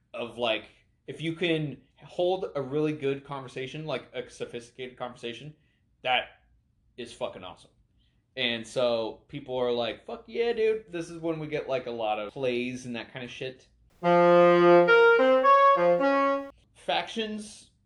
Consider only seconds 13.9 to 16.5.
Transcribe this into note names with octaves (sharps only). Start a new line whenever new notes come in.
F3
A#4
C4
C#5
F3
C#4